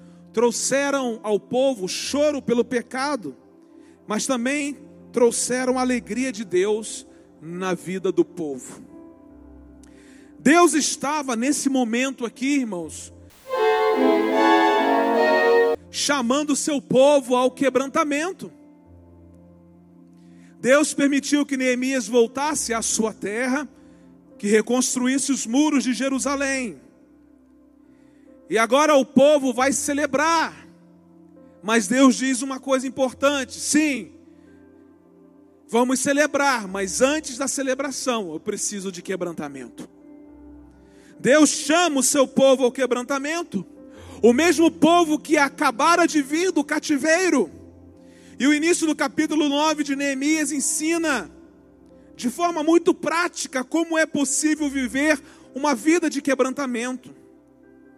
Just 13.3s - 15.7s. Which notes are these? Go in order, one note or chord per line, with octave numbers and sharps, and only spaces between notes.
F#4 A4 C5
A3 C4 E4 G#4
E4 G#4 C#5 F#5 A5
A#3 C#4 E4
C#4 F#4 A#4 D#5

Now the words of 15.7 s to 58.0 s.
chamando o seu povo ao quebrantamento. Deus permitiu que Neemias voltasse à sua terra, que reconstruísse os muros de Jerusalém. E agora o povo vai celebrar. Mas Deus diz uma coisa importante: sim, vamos celebrar, mas antes da celebração eu preciso de quebrantamento. Deus chama o seu povo ao quebrantamento, o mesmo povo que acabara de vir do cativeiro. E o início do capítulo 9 de Neemias ensina, de forma muito prática, como é possível viver uma vida de quebrantamento.